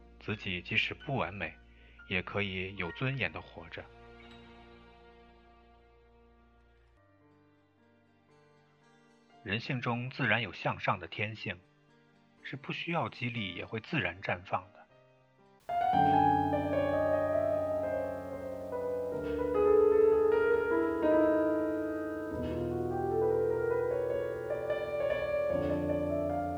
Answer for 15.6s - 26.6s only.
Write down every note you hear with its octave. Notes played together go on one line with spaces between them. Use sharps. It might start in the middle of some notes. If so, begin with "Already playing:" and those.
F5
F#5
F#2 D3 G5
G#5
D5
C#5
D#5
D#5
E5
D#5
C5
C#5
C5
B4
D2 D3 A#4
B4
G#4
A4
A4
G#4
A#4
A#4
E4
D#4
E4
E2 B2 D#4
F4
F#4
G4
A4
B4
A#4
A#4
B4
C#5
C#5
D5
D5
C#5
D5
F2 D3 C#5
D5
D5
E5
F5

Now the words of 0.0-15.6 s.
自己即使不完美，也可以有尊严的活着。人性中自然有向上的天性，是不需要激励也会自然绽放的。